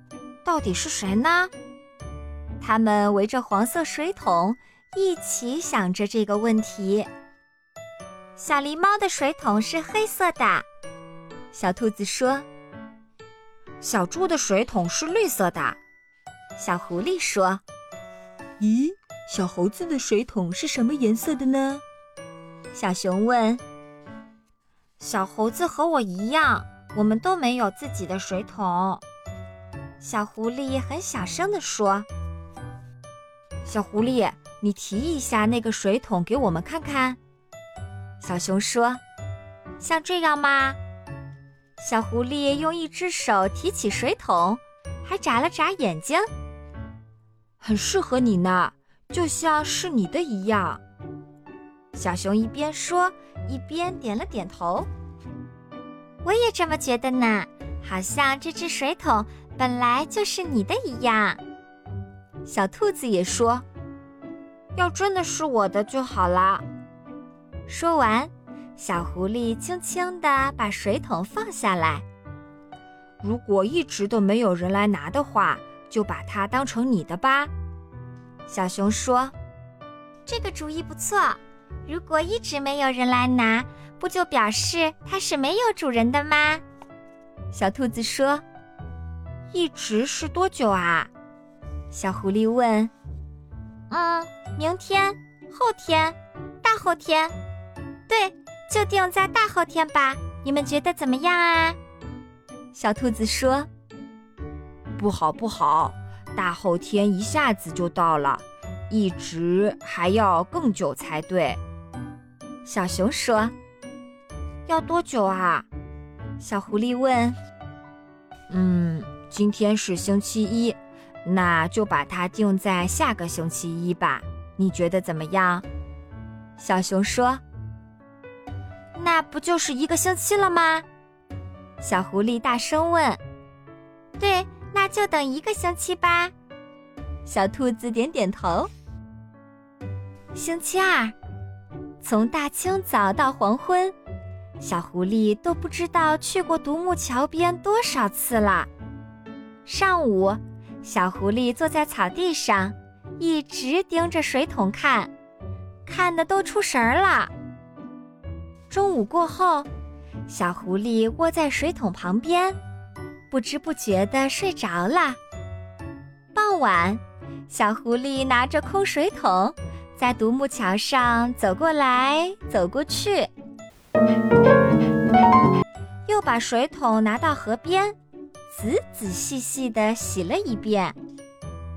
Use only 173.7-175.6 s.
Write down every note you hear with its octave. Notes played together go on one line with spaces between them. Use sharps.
A#2 A3 D#5
F2 C#3 A3 A#4
C5
C#5
D#2 D#3 A3
A#2 A3
F#5
A#5
C6
C#3 F#3